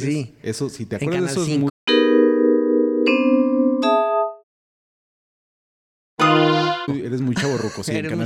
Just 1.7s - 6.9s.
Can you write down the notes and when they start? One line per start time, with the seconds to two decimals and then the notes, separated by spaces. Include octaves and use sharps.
1.87 B3 D#4 G4 G#4 A#4 B4
3.06 B3 C4 D4 C5
3.82 G#4 E5 A5 D#6
6.19 D#3 F4 B4 D#6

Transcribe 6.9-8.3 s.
muy- eres muy chaborruco. Sí, Eres 5.